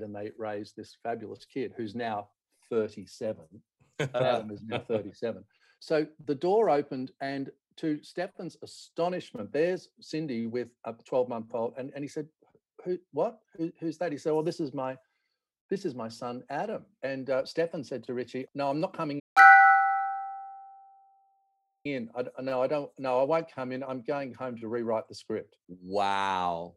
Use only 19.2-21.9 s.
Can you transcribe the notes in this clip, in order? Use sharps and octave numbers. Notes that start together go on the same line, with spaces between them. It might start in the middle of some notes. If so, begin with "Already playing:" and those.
G5 E6 F#6 G6 B6